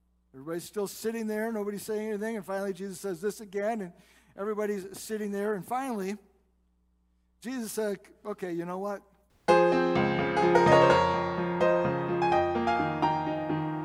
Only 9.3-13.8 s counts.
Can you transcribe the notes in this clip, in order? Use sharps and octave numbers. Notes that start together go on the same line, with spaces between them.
F3 G#4 C5
C4
C#2
C#3
G#4
F3
A#4
C#3 D#5
A#4 C#5
C5
F2 A#4 C#5
F2
F3
F3 C5 D#5
C#3
F3
G#5
F2 D#5 G5
A#3
F5 G#5
D#3
D#3 G5 A#5
D#4
D#3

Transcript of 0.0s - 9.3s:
Everybody's still sitting there, nobody's saying anything, and finally Jesus says this again, and everybody's sitting there, and finally, Jesus said, Okay, you know what?